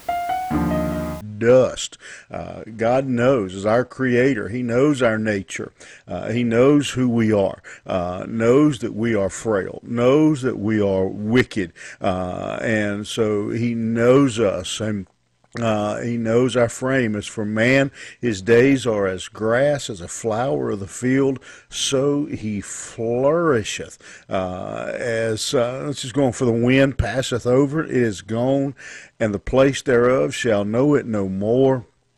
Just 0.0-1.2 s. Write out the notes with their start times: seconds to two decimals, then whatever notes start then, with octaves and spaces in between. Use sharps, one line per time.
0.09 F5
0.29 F#5
0.50 D#2 D3 F3
0.71 D#5
0.92 D#5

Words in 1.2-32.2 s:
dust. God knows, as our creator, he knows our nature, he knows who we are, uh, knows that we are frail, knows that we are wicked, uh, and so He knows us and. Uh, he knows our frame. As for man, his days are as grass, as a flower of the field, so he flourisheth. Uh, as uh, this is going for the wind passeth over, it is gone, and the place thereof shall know it no more.